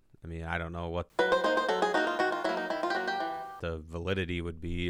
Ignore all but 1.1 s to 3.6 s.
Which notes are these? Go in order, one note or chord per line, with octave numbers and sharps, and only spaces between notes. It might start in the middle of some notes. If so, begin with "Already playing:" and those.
F#3 B4
C5
A#3 D#4 C5
C5
F#3 A4
G#4
A#3 D#4 F#4
F4
D#3 F#4
F4
F#3 A#3 E4
D#4
D#3 E4
F4
G4
F#3 A#3 F#4
G4
E3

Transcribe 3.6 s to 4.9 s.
the validity would be